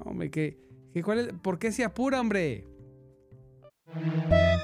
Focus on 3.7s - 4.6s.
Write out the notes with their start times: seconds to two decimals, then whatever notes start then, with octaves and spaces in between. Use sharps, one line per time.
3.85 D#3 E3
4.31 F2 D#5 E5 D#6 A6